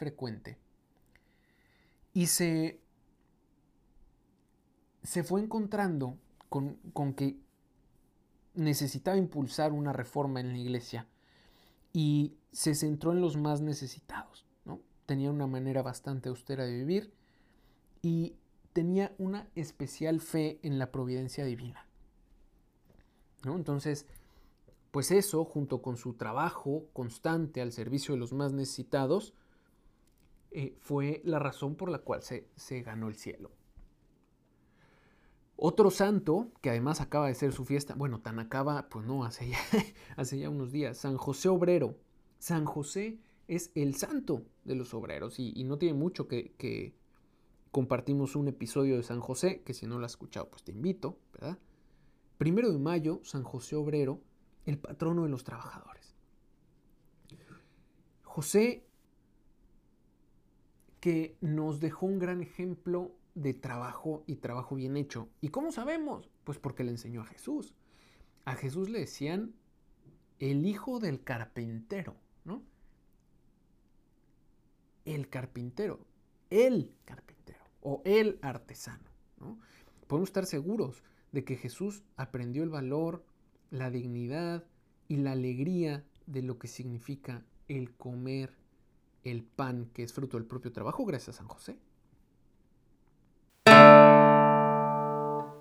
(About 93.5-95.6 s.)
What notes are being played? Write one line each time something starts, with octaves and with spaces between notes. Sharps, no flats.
D3 A3